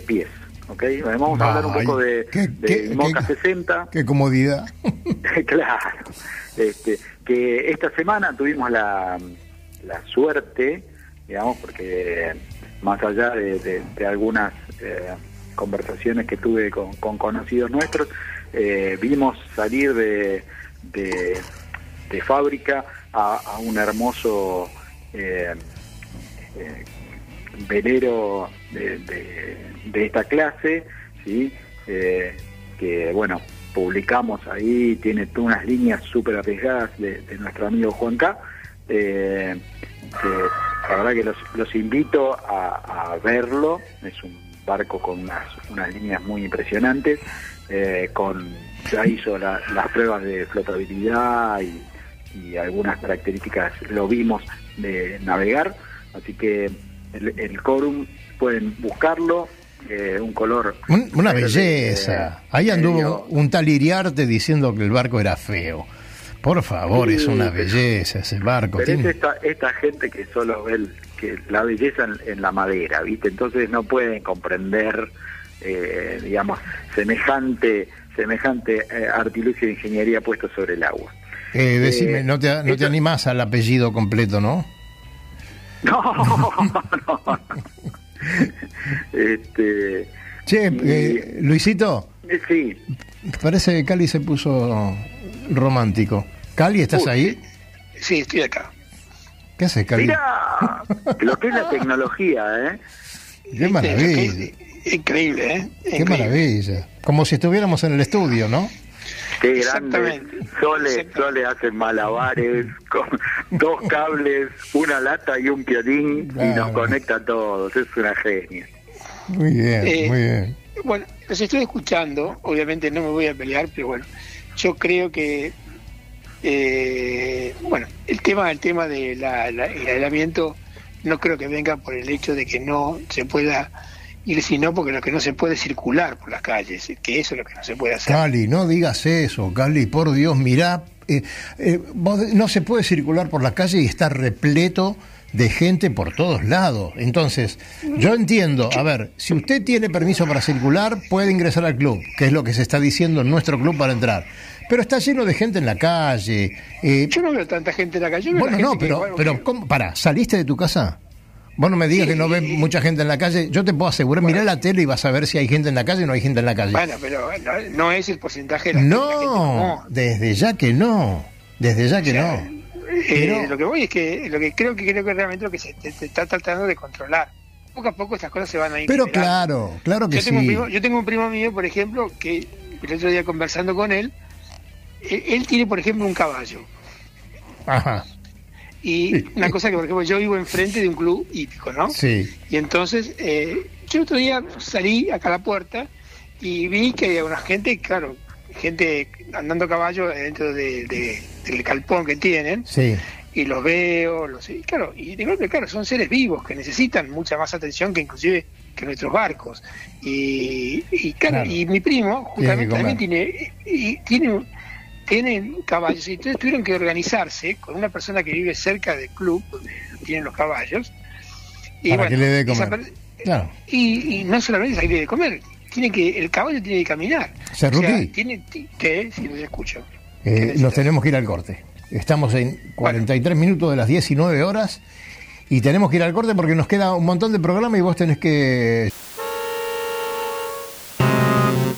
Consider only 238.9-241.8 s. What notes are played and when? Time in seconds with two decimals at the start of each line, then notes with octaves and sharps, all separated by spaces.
239.19 A4 A#4 C#5
241.00 C3 F#3 G#3 A3 D#5